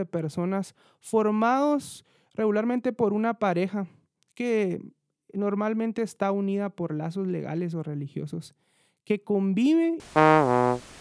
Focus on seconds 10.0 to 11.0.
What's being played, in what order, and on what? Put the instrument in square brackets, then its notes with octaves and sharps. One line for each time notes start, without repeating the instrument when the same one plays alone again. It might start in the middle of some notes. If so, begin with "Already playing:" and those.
[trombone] D#3
B2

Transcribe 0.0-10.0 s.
personas formados regularmente por una pareja que normalmente está unida por lazos legales o religiosos, que convive